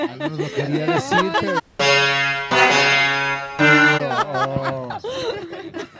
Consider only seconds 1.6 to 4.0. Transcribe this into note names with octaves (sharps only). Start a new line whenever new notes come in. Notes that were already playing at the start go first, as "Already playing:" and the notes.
C#3 C#4
B2 B3
C#3 C#4
D3 D4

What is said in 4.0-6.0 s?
oh.